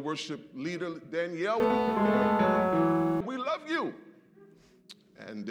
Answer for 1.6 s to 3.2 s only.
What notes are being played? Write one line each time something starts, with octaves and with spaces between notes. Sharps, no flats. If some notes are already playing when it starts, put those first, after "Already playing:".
Already playing: A3 B3
B3
A3
G#3
A3
B3
A3
F#3
F#3
E3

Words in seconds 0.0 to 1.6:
worship leader Danielle,